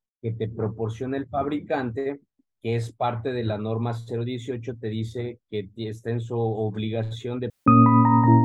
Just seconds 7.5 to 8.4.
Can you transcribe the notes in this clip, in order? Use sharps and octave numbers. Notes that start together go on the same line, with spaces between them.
A#2 A#3 C#4 D#6
B5
A#5
A#2 A#3 C#4 E4 A#5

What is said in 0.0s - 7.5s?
que te proporciona el fabricante, que es parte de la norma 018, te dice que está en su obligación de